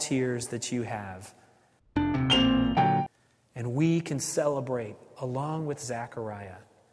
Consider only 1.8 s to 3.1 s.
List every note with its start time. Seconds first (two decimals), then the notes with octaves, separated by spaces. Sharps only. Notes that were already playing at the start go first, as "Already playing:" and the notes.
1.96 F1 D4
2.14 D#1 A#1 C3
2.30 A1 A#2 C4 F7 G7
2.77 A#2 D3 F#3 G5